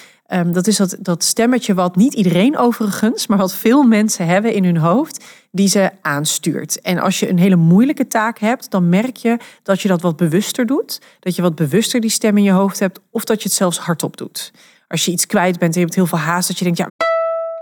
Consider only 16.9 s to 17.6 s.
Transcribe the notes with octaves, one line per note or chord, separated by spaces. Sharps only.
E5